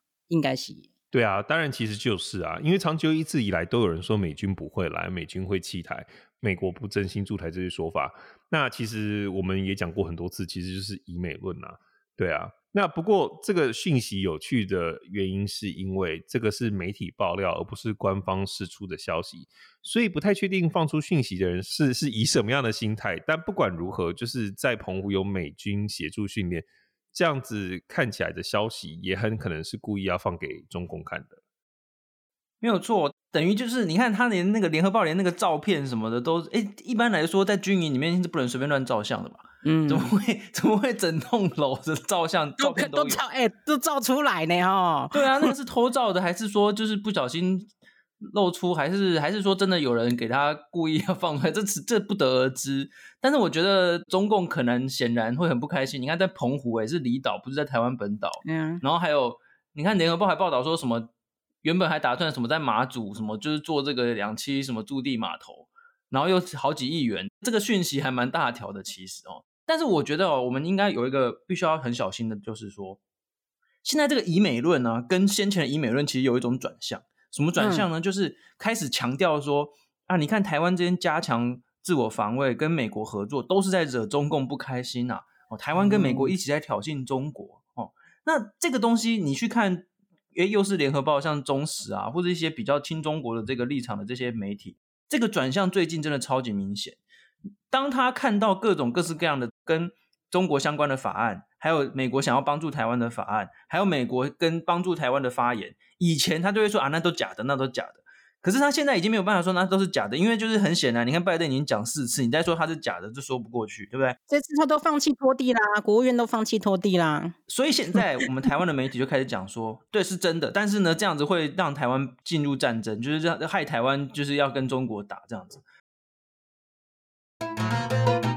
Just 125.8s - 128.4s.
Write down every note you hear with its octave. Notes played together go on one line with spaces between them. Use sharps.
E4
A2 F#3
D#2 B2 A#3
A#2 C4
A#3 F4 B4
B2 D#4 G4